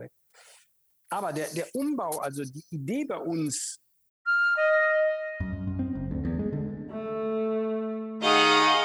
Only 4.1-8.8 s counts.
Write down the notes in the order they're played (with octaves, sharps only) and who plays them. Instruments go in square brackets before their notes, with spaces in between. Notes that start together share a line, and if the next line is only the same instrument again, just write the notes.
[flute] F6
D#5
[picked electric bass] F#2
F#2
F#2
C4
F#1
D2
E2
G#3
D3
[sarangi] A3
[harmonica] D#3 D#5 [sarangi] G#4 [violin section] F5 F#5 D#6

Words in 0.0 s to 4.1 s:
weg. Aber der, der Umbau, also die Idee bei uns,